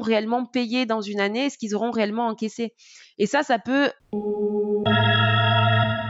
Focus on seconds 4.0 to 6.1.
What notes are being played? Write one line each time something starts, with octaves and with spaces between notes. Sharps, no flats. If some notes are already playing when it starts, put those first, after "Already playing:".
G#3
A2 E5 F5 A#5 G#6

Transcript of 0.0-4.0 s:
réellement payé dans une année, ce qu'ils auront réellement encaissé. Et ça, ça peut